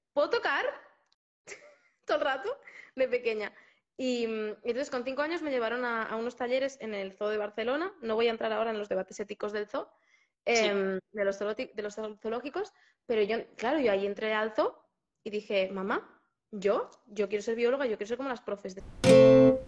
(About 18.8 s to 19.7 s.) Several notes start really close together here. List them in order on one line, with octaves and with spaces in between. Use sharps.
C3 C4 A3